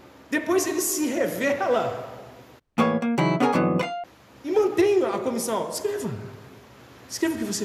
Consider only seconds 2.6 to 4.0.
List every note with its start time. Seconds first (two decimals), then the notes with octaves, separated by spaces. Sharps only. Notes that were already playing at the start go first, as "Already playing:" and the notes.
2.78 E2 A2 A#3 B4 C#5
3.02 A#3
3.18 C#3 E3 F#3 D#4 E4
3.40 B3 C#4 F4 G#4 A#4 G#5
3.53 F2 G#2 D3 E3 F#3 B3
3.79 B4 F5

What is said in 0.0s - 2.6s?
Depois ele se revela